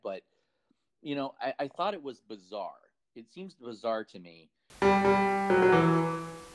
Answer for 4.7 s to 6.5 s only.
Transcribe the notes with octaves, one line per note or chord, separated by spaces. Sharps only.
G3
G3
F#3
F#3
E3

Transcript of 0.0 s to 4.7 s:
But you know, I, I thought it was bizarre. It seems bizarre to me